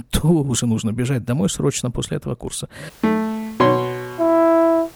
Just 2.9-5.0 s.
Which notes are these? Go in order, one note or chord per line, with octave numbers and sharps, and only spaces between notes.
A3
B2 C#5 C6
E4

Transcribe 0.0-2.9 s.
То уже нужно бежать домой срочно после этого курса,